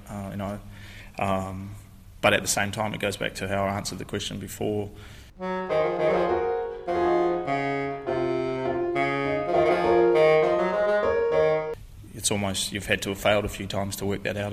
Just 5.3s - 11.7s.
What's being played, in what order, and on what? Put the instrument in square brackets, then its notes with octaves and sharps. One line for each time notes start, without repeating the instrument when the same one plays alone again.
[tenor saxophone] F#3
[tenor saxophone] D#3 [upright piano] G#4 C5
[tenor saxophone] F3
[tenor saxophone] D#3 [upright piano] G#4 C5
[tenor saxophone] F#3
[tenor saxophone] F3 [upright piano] G#4 C5
[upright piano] F#4 A#4
[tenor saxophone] F3 [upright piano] F#4
[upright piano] G#4
D#4 F#4
[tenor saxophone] C#3
[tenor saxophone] C3 [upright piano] F4
[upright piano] F4
[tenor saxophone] C#3
[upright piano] D#4
[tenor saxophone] F3
[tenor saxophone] D#3 [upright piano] F4
[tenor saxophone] D#3
[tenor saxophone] F3 [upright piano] F4 G#4
[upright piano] A#4 C#5
[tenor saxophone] D#3
[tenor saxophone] F3 [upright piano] C5 D#5
[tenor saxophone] F#3
G#3
G#3
[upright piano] A#4 C#5
[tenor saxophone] D#3 [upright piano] A#4 C#5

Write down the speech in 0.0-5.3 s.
Uh, you know, um, but at the same time, it goes back to how I answered the question before.